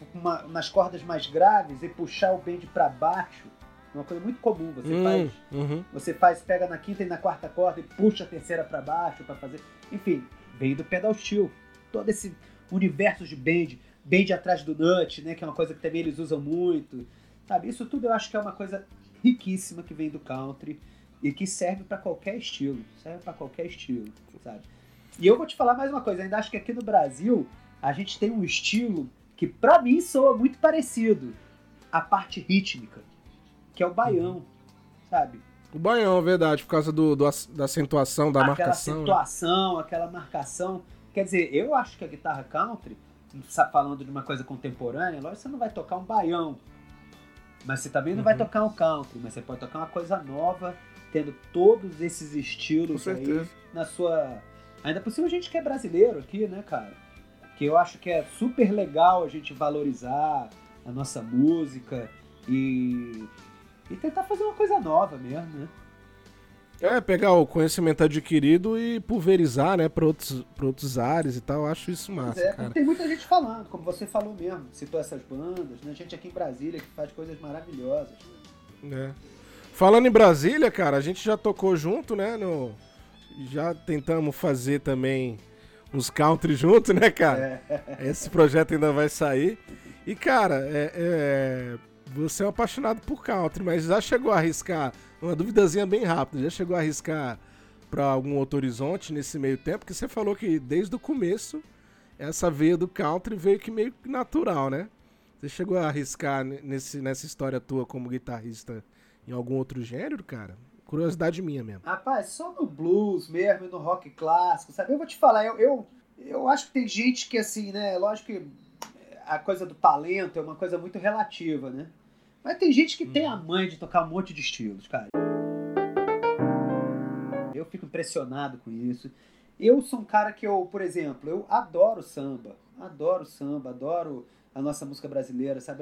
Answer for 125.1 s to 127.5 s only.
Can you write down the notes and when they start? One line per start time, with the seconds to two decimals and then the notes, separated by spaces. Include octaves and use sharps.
125.14 E3 A3 D4 G#4
125.77 G4
125.96 G4
126.08 A4
126.23 A#4
126.38 C3 D#3 G3 A#3 D4
126.69 C5
127.32 C#5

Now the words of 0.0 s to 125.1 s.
uma- nas cordas mais graves e puxar o bend pra baixo. É uma coisa muito comum. Você Hum, faz uhum. você faz, pega na quinta e na quarta corda e puxa a terceira pra baixo pra fazer. Enfim, veio do pedal steel. Todo esse universo de bend, bend atrás do nut, né? Que é uma coisa que também eles usam muito. Sabe? Isso tudo eu acho que é uma coisa riquíssima que vem do country e que serve pra qualquer estilo. Serve pra qualquer estilo, sabe? E eu vou te falar mais uma coisa, ainda acho que aqui no Brasil a gente tem um estilo que pra mim soa muito parecido. A parte rítmica, que é o baião, sabe? O baião, verdade, por causa do, do da acentuação, da aquela marcação. né? situação, aquela marcação. Quer dizer, eu acho que a guitarra country, falando de uma coisa contemporânea, lógico que você não vai tocar um baião. Mas você também não vai Uhum. tocar um country, mas você pode tocar uma coisa nova, tendo todos esses estilos aí na sua. Ainda por cima a gente que é brasileiro aqui, né, cara? Que eu acho que é super legal a gente valorizar a nossa música e. E tentar fazer uma coisa nova mesmo, né? É, pegar o conhecimento adquirido e pulverizar, né, pra outros, pra outros áreas e tal. Eu acho isso massa, é, cara. tem muita gente falando, como você falou mesmo, citou essas bandas, né? Gente aqui em Brasília que faz coisas maravilhosas. É. Falando em Brasília, cara, a gente já tocou junto, né? No... Já tentamos fazer também uns country junto, né, cara? Esse projeto ainda vai sair. E, cara, é, é, você é um apaixonado por country, mas já chegou a arriscar, uma duvidazinha bem rápida, já chegou a arriscar pra algum outro horizonte nesse meio tempo? Porque você falou que desde o começo essa veia do country veio que meio que natural, né? Você chegou a arriscar ne- nesse, nessa história tua como guitarrista em algum outro gênero, cara? Curiosidade minha mesmo. Rapaz, só no blues mesmo no rock clássico, sabe? Eu vou te falar, eu, eu, eu acho que tem gente que, assim, né? Lógico que a coisa do talento é uma coisa muito relativa, né? Mas tem gente que tem a mãe de tocar um monte de estilos, cara.